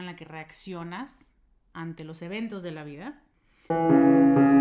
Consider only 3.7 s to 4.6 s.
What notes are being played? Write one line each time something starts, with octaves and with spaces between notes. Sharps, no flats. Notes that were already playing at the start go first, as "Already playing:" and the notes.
Already playing: E3
C#3
C#3